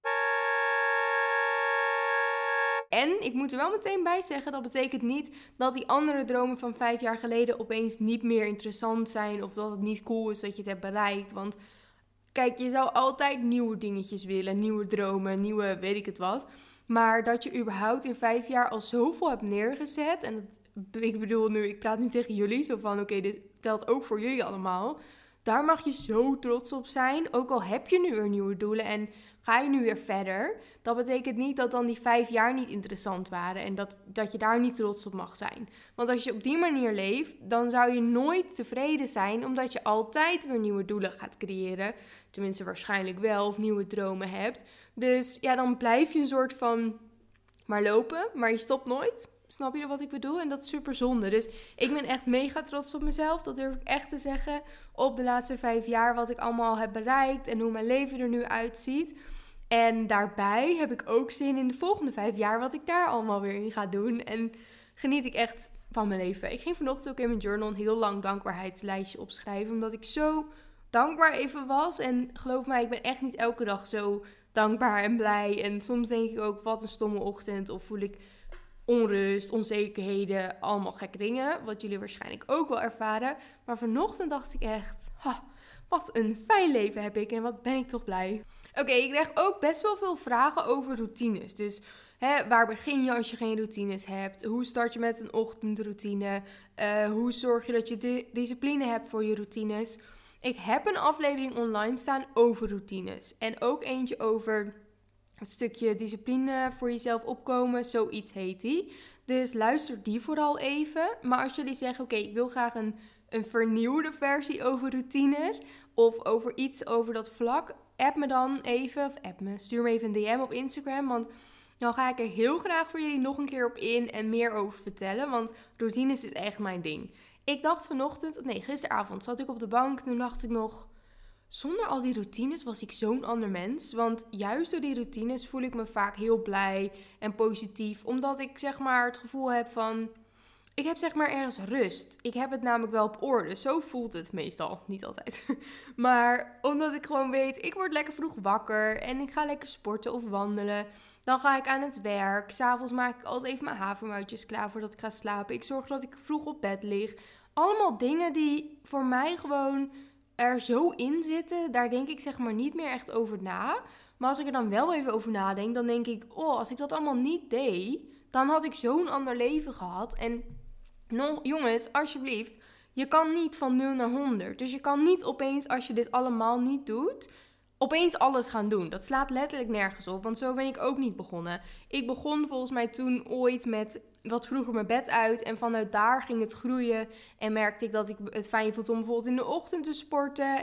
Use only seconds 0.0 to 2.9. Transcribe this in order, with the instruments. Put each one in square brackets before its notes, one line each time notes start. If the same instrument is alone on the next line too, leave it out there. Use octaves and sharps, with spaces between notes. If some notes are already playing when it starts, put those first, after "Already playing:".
[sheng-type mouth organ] A#4 C#5 G#5 A5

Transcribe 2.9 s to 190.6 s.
En ik moet er wel meteen bij zeggen, dat betekent niet dat die andere dromen van vijf jaar geleden opeens niet meer interessant zijn. Of dat het niet cool is dat je het hebt bereikt. Want Kijk, je zou altijd nieuwe dingetjes willen, nieuwe dromen, nieuwe weet ik het wat. Maar dat je überhaupt in vijf jaar al zoveel hebt neergezet. En dat, ik bedoel nu, ik praat nu tegen jullie. Zo van, oké, dit telt ook voor jullie allemaal. Daar mag je zo trots op zijn. Ook al heb je nu weer nieuwe doelen en ga je nu weer verder. Dat betekent niet dat dan die vijf jaar niet interessant waren. En dat, dat je daar niet trots op mag zijn. Want als je op die manier leeft, dan zou je nooit tevreden zijn. Omdat je altijd weer nieuwe doelen gaat creëren. Tenminste, waarschijnlijk wel. Of nieuwe dromen hebt. Dus ja, dan blijf je een soort van maar lopen. Maar je stopt nooit. Snap je wat ik bedoel? En dat is super zonde. Dus ik ben echt mega trots op mezelf. Dat durf ik echt te zeggen. Op de laatste vijf jaar wat ik allemaal heb bereikt. En hoe mijn leven er nu uitziet. En daarbij heb ik ook zin in de volgende vijf jaar. Wat ik daar allemaal weer in ga doen. En geniet ik echt van mijn leven. Ik ging vanochtend ook in mijn journal een heel lang dankbaarheidslijstje opschrijven. Omdat ik zo dankbaar even was. En geloof mij, ik ben echt niet elke dag zo dankbaar en blij. En soms denk ik ook, wat een stomme ochtend. Of voel ik onrust, onzekerheden, allemaal gekke dingen. Wat jullie waarschijnlijk ook wel ervaren. Maar vanochtend dacht ik echt, wat een fijn leven heb ik en wat ben ik toch blij. Oké, ik krijg ook best wel veel vragen over routines. Dus hè, waar begin je als je geen routines hebt? Hoe start je met een ochtendroutine? Uh, hoe zorg je dat je discipline hebt voor je routines? Ik heb een aflevering online staan over routines. En ook eentje over het stukje discipline voor jezelf opkomen, zoiets heet die. Dus luister die vooral even. Maar als jullie zeggen, oké, ik wil graag een, een vernieuwde versie over routines of over iets over dat vlak, app me dan even, of app me, stuur me even een DM op Instagram, want dan ga ik er heel graag voor jullie nog een keer op in en meer over vertellen, want routines is echt mijn ding. Ik dacht vanochtend, nee, gisteravond zat ik op de bank, toen dacht ik nog zonder al die routines was ik zo'n ander mens. Want juist door die routines voel ik me vaak heel blij en positief. Omdat ik zeg maar het gevoel heb van. Ik heb zeg maar ergens rust. Ik heb het namelijk wel op orde. Zo voelt het meestal. Niet altijd. Maar omdat ik gewoon weet, ik word lekker vroeg wakker. En ik ga lekker sporten of wandelen. Dan ga ik aan het werk. S'avonds maak ik altijd even mijn havermoutjes klaar voordat ik ga slapen. Ik zorg dat ik vroeg op bed lig. Allemaal dingen die voor mij gewoon er zo in zitten, daar denk ik zeg maar niet meer echt over na. Maar als ik er dan wel even over nadenk, dan denk ik, oh, als ik dat allemaal niet deed, dan had ik zo'n ander leven gehad. En no, jongens, alsjeblieft, je kan niet van 0 naar 100. Dus je kan niet opeens, als je dit allemaal niet doet, opeens alles gaan doen. Dat slaat letterlijk nergens op, want zo ben ik ook niet begonnen. Ik begon volgens mij toen ooit met wat vroeger mijn bed uit en vanuit daar ging het groeien en merkte ik dat ik het fijn vond om bijvoorbeeld in de ochtend te sporten